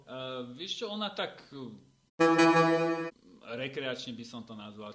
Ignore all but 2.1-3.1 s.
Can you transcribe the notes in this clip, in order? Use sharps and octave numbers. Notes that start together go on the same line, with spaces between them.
E3
E3
E3